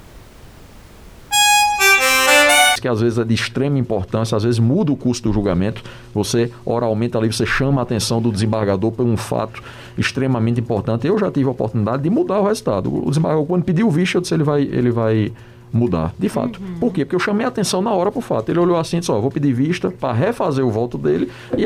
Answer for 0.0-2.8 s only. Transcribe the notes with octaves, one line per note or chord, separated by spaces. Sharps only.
G#5
G4
C4
D4
F#5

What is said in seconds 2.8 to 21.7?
Que às vezes é de extrema importância, às vezes muda o custo do julgamento. Você, oralmente ali, você chama a atenção do desembargador por um fato extremamente importante. Eu já tive a oportunidade de mudar o resultado. O desembargador, quando pediu o visto, eu disse ele vai, ele vai mudar, de fato. Uhum. Por quê? Porque eu chamei a atenção na hora pro fato. Ele olhou assim e disse, ó, vou pedir vista para refazer o voto dele e